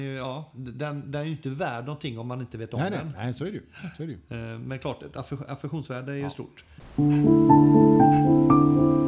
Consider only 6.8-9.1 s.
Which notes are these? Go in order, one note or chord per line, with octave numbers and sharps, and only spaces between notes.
D3
A3 E4
D3 A5
A3 E4
D3 G5
C4 E4
D3 D6
C4 E4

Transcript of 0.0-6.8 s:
är, ju- ja, den, den är ju inte värd någonting om man inte vet om Nej, nej, den. nej, så är det ju. Så är det ju. Eh, Men klart, ett aff- affektionsvärde är ju stort.